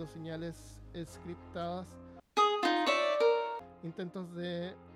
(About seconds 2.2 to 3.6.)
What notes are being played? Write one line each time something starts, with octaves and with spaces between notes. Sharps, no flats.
G#4 D#6
D#4 F4
C#5 D5 E5
A#4